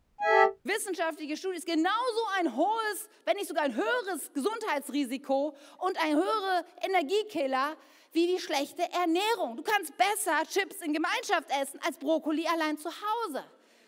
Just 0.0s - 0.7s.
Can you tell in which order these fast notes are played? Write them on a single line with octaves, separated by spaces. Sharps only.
G#5 E5 A4 G4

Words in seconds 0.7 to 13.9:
wissenschaftliche Studien, ist genauso ein hohes, wenn nicht sogar ein höheres Gesundheitsrisiko und ein höherer Energiekiller wie die schlechte Ernährung. Du kannst besser Chips in Gemeinschaft essen als Brokkoli allein zu Hause.